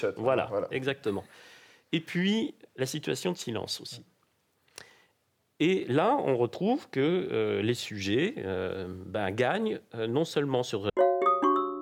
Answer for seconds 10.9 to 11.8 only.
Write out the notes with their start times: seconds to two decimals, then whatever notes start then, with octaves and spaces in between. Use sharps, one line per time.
10.97 F#4 C#5 F5
11.22 G4 D#6
11.42 D4 F#4 C#6
11.56 E6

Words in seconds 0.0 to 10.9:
voilà, voilà, exactement. Et puis la situation de silence aussi. Et là, on retrouve que euh, les sujets euh, ben, gagnent euh, non seulement sur